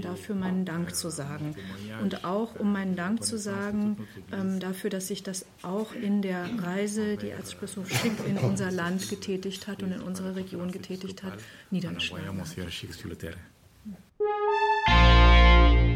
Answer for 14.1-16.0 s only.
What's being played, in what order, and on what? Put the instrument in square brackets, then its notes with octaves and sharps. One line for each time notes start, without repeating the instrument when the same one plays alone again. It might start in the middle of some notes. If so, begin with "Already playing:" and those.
[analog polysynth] G#4
A5
[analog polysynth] A#1 [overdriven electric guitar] F4 C5